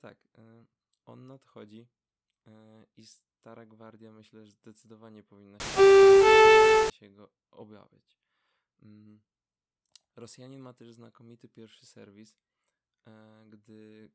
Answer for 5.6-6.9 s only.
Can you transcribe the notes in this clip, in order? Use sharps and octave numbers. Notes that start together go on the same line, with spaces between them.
G4
A4